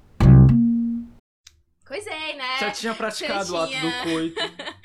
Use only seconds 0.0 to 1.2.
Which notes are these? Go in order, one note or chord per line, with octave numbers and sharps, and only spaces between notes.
C2 F#3
A#3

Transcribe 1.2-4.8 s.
Coisei, né? Já tinha praticado Você o ato tinha- do coito.